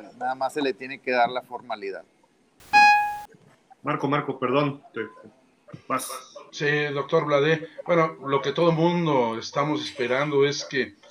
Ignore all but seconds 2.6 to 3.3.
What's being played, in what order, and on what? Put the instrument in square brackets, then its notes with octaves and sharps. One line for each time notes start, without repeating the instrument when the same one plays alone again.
[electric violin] G#5